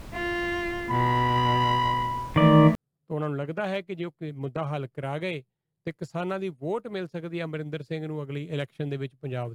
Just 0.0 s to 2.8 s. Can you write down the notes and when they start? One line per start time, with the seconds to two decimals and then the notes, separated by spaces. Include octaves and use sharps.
0.14 F4
0.90 B2 B5
2.36 D#3 E3 A3 D5